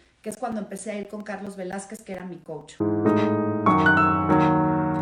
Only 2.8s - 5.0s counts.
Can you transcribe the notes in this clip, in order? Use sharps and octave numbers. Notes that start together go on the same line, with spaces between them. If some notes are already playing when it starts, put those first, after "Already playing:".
Already playing: G#2 E3 G#3 D#4
A2 G#3 D#4
F#2 D#3 F#3 C#6
F#6
E6
D#2 D#3 F#3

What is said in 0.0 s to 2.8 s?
que es cuando empecé a ir con Carlos Velázquez, que era mi coach.